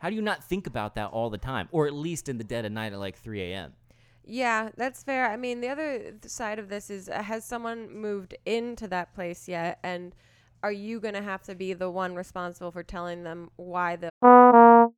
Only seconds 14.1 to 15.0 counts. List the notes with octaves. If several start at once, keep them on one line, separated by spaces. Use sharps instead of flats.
B3
A#3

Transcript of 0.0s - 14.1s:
How do you not think about that all the time, or at least in the dead of night at like 3 a.m.? Yeah, that's fair. I mean, the other side of this is uh, has someone moved into that place yet? And are you going to have to be the one responsible for telling them why the